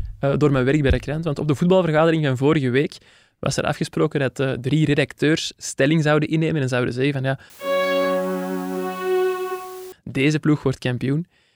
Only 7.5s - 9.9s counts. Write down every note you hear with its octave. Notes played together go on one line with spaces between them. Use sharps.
F#3 C#4 C#5
F#4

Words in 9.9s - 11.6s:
deze ploeg wordt kampioen.